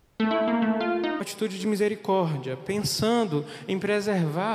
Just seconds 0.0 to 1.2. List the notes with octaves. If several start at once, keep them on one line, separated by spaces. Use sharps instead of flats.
A3
E4
A#3
A3
F4
D#4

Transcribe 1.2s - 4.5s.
atitude de misericórdia, pensando em preservar